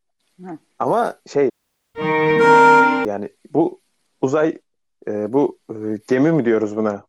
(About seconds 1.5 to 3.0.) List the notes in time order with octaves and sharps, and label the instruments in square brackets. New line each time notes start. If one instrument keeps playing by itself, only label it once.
[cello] D#3 A#4
[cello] C4 D4 [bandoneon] A#4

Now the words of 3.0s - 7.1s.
yani bu uzay e, bu e, gemi mi diyoruz buna?